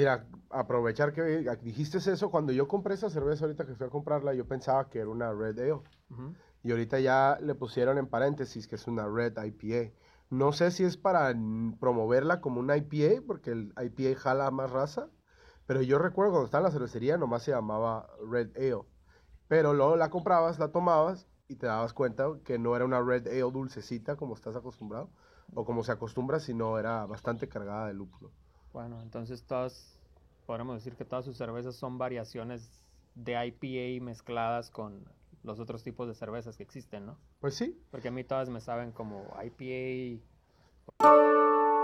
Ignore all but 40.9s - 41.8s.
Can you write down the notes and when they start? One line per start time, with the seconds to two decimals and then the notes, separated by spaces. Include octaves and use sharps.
41.00 A4
41.03 D4
41.07 C#5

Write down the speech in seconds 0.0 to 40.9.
mira, aprovechar que dijiste eso, cuando yo compré esa cerveza ahorita que fui a comprarla, yo pensaba que era una Red Ale. Y ahorita ya le pusieron en paréntesis que es una Red IPA. No sé si es para promoverla como una IPA, porque el IPA jala más raza. Pero yo recuerdo cuando estaba en la cervecería, nomás se llamaba Red Ale. Pero luego la comprabas, la tomabas y te dabas cuenta que no era una Red Ale dulcecita como estás acostumbrado. O como se acostumbra, sino era bastante cargada de lúpulo. Bueno, entonces todas, podemos decir que todas sus cervezas son variaciones de IPA mezcladas con los otros tipos de cervezas que existen, ¿no? Pues sí, Porque a mí todas me saben como IPA